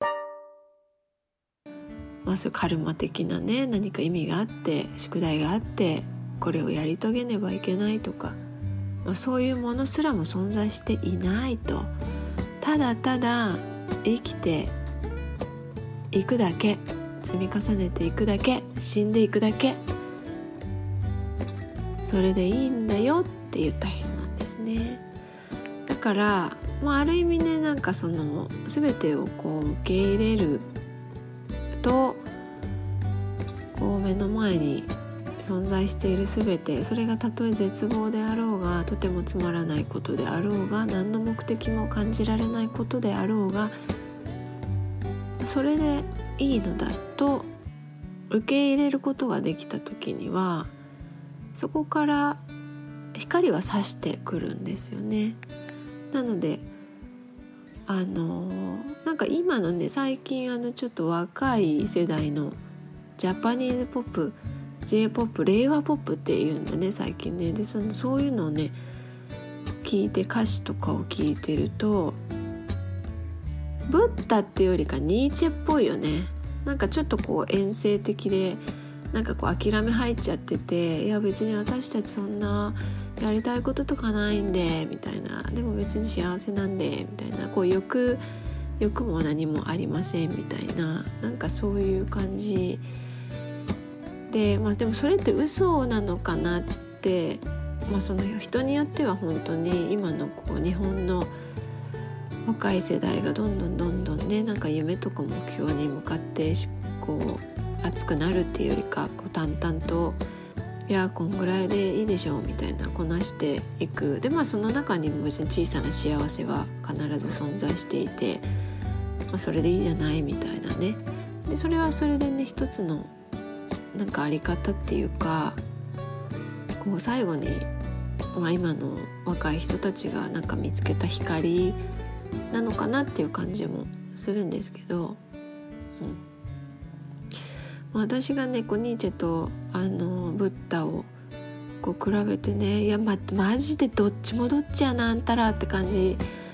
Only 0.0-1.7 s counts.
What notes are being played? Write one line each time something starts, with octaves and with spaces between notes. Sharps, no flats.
D5 A#5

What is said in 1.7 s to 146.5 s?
まあ、そういうカルマ的なね何か意味があって宿題があってこれをやり遂げねばいけないとか、まあ、そういうものすらも存在していないと。ただただ生きていくだけ積み重ねていくだけ死んでいくだけそれでいいんだよって言った人なんですね。だから、まあ、ある意味ねなんかその全てをこう受け入れると目の前に存在している全てそれがたとえ絶望であろうがとてもつまらないことであろうが何の目的も感じられないことであろうがそれでいいのだと受け入れることができた時にはそこから光は差してくるんですよね。なのであのなんか今のね最近あのちょっと若い世代のジャパニーズポップ j p o p 令和ポップっていうんだね最近ね。でそのそういうのをね聞いて歌詞とかを聞いてるとブッダっていうよりかニーチェっぽいよね。なんかちょっとこう遠征的でなんかこう諦め入っちゃってていや別に私たちそんなやりたいこととかないんでみたいな。でも別に幸せなんでみたいな。こう欲欲も何もありませんみたいな。なんかそういう感じでまあでもそれって嘘なのかなって、まあ、その人によっては本当に今のこう日本の若い世代がどんどんどんどんねなんか夢とか目標に向かってこう熱くなるっていうよりかこう淡々といやこんぐらいでいいでしょうみたいなこなしていく。でまあその中にも別に小さな幸せは必ず存在していて、まあ、それでいいじゃないみたいなね。でそれはそれでね一つのなんかあり方っていうかこう最後に、まあ、今の若い人たちがなんか見つけた光なのかなっていう感じもするんですけど、うん、私がねこうニーチェとあのブッダをこう比べてねいや、ま、マジでどっちもどっちやなあんたらって感じ